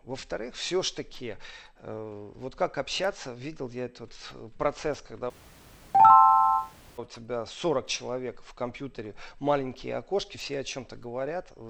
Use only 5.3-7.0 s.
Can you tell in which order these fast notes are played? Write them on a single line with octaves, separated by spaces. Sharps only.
G5 A5 E6 C6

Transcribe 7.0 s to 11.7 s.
у тебя 40 человек в компьютере, маленькие окошки, все о чем-то говорят, вы